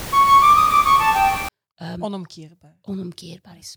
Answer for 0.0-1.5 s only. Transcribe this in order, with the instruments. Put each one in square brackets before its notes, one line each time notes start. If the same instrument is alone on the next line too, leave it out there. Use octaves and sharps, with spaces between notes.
[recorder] C#6
C#6
D6
D#6
D6
C#6
A5
G5